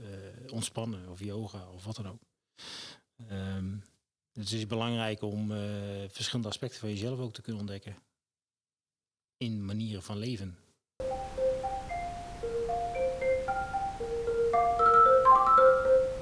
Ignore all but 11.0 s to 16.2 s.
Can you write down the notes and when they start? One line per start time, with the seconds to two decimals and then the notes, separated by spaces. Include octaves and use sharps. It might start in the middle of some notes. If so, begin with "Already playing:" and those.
Already playing: C5
11.11 G5
11.38 C5
11.64 G5
11.89 F5 C7
12.16 F5
12.43 A#4
12.69 F5
12.95 C5 D7
13.22 C5 C7
13.48 G5 F6
13.73 G5
14.00 A#4
14.27 A#4
14.53 F5 D6
14.79 A#4 E6
14.86 F6
14.94 E6
15.06 C5
15.25 C6
15.31 G5 D6
15.47 E6
15.58 C5 F6
15.85 C5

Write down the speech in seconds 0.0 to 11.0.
ontspannen. Of yoga. Of wat dan ook. Um, het is belangrijk om verschillende aspecten van jezelf ook te kunnen ontdekken. In manieren van leven.